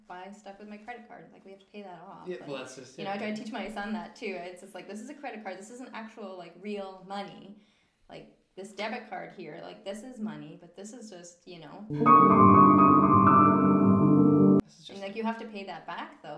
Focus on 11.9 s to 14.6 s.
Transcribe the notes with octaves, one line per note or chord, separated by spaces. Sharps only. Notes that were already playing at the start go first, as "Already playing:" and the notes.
Already playing: D3
A#3
C#6 D#6
G3
C6 D6
G2
D3 C#6 D#6
A#3
C#6 D#6
G3
C6 D6
G2
D3 D6 E6
A#3
G3
G2
D3
A#3
G3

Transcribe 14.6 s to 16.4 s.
this is and just like you have to pay that back though.